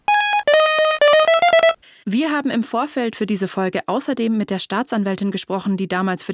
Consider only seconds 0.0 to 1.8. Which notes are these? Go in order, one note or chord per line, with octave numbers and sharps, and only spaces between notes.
G#5
D5
D#5
D5
D#5
E5
F5
E5
E5